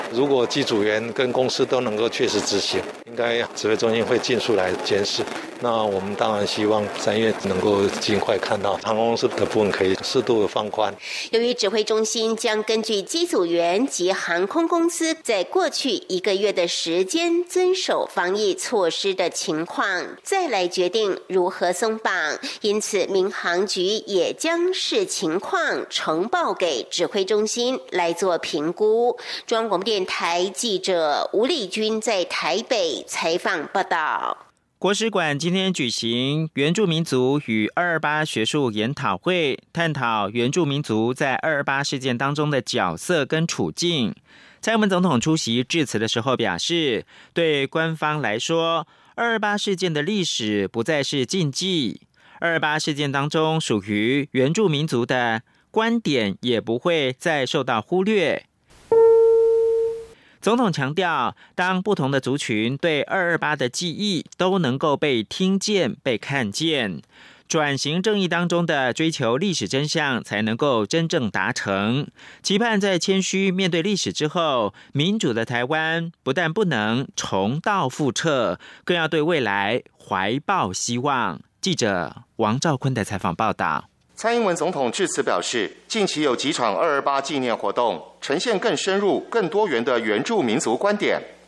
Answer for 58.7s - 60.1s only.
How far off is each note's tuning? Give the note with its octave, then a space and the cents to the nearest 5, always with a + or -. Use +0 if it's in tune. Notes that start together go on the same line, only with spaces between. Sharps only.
A#4 -45